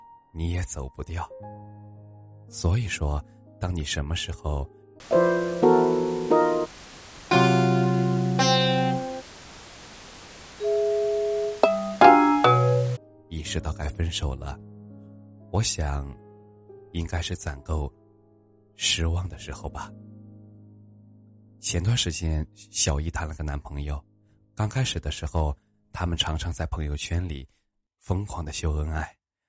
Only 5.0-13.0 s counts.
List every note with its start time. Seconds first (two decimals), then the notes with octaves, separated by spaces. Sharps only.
5.11 F3 E4 B4 C5 D5 E5
5.62 E3 B3 E4 F#4 A4 A#4
6.30 D#4 F4 A#4 D#5
7.31 C3 F#3 F4 F#5
8.39 C4
10.60 G#4 E5
11.63 G3 E5 D#6
12.01 D4 F4 G4 F5 G#5 A#5 E6
12.44 B2 F#3 B4 C#5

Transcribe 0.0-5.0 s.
你也走不掉。所以说，当你什么时候